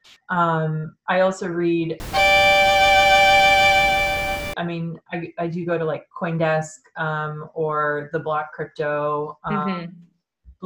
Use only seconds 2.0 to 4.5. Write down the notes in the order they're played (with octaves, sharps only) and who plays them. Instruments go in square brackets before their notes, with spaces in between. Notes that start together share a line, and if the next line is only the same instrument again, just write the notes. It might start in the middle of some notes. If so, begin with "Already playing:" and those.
[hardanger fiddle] D5 [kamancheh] G5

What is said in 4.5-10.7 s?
I mean, I, I do go to like CoinDesk um, or the Block Crypto. Um, mm-hmm.